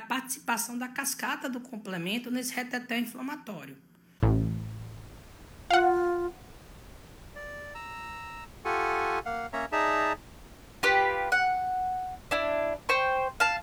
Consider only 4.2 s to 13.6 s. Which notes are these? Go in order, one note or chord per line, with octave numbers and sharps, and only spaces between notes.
A1
F4 F5 F#5
D5
A#5 E6
F4 G4 A4 F#5 G#5 C#6
A#3 F5 F#5
A#3 C#4 C#5 E5 A#5
D#4 G#4 D5 E5 A5 A#5
F4 G4 B4
F#5
D4 E4
C5 G5 C#6
F5 A5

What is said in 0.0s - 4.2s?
participação da cascata do complemento nesse retetel inflamatório.